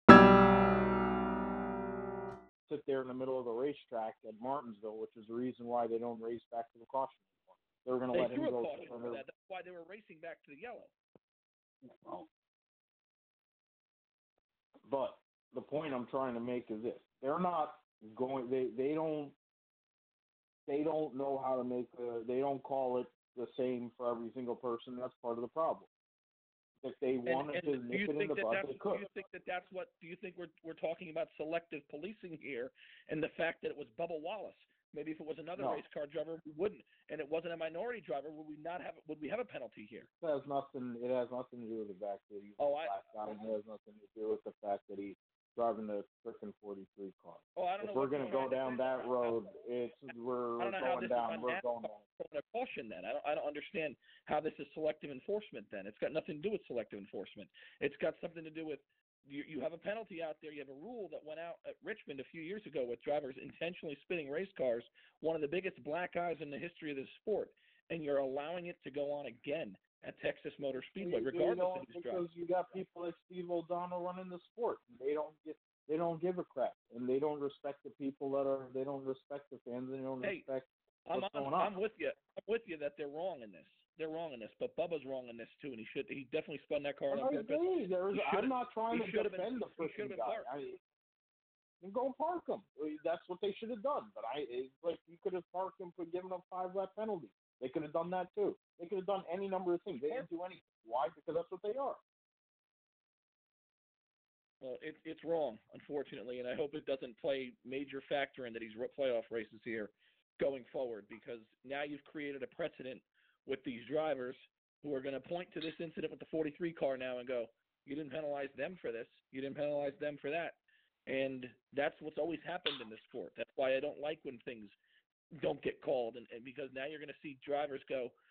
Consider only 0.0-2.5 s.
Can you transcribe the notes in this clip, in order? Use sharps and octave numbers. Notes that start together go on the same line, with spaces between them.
B1 G3 E6 G#6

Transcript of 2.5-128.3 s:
sit there in the middle of the racetrack at Martinsville, which is the reason why they don't race back to the caution anymore. They were going to They let him go. caution under- for that. That's why they were racing back to the yellow. But the point I'm trying to make is this: they're not going. They they don't. They don't know how to make the. They don't call it the same for every single person. That's part of the problem. If they And, wanted and to do you nip it in think the bud, that's, they do you think that that's what? Do you think we're we're talking about selective policing here, and the fact that it was Bubba Wallace? Maybe if it was another No. race car driver, we wouldn't, and it wasn't a minority driver, would we not have? Would we have a penalty here? It has nothing. It has nothing to do with the fact that he's Oh, I- black guy. It has nothing to do with the fact that he's driving the frickin' 43 car. Oh, I don't If know. we're going to go down that road, it's we're I don't know how going this down. We're going down. caution then. I don't I don't understand how this is selective enforcement then. It's got nothing to do with selective enforcement. It's got something to do with you you have a penalty out there. You have a rule that went out at Richmond a few years ago with drivers intentionally spinning race cars, one of the biggest black eyes in the history of the sport, and you're allowing it to go on again at Texas Motor Speedway, You- you regardless know, of because you got people like Steve O'Donnell running the sport. They don't get, they don't give a crap, and they don't respect the people that are. They don't respect the fans, and they don't Hey, respect. I'm what's on, going on. I'm with you. I'm with you that they're wrong in this. They're wrong in this, but Bubba's wrong in this too, and he should he definitely spun that car on I purpose. agree. There's, He I'm not trying to defend been- the freaking guy. parked. I, then go park him. Uh, that's what they should have done. But I, it's like you could have parked him for giving up five lap penalty. They could have done that too. They could have done any number of things. They didn't do anything. Why? Because that's what they are. Well, it's it's wrong, unfortunately, and I hope it doesn't play major factor into these ro- playoff races here going forward because now you've created a precedent with these drivers who are going to point to this incident with the 43 car now and go, "You didn't penalize them for this. You didn't penalize them for that." And that's what's always happened in this sport. That's why I don't like when things don't get called, and, and because now you're going to see drivers go,